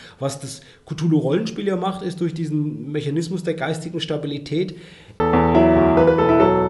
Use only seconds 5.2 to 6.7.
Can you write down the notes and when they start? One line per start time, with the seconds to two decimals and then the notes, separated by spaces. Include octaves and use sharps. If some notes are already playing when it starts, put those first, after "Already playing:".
Already playing: E2 A4
5.33 E2
5.54 F#3 E4
5.76 D2
5.97 E3 B4
6.07 B4
6.18 E1 A4
6.29 E4
6.40 F#3 A4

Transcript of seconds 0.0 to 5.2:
Was das Cthulhu-Rollenspiel ja macht, ist durch diesen Mechanismus der geistigen Stabilität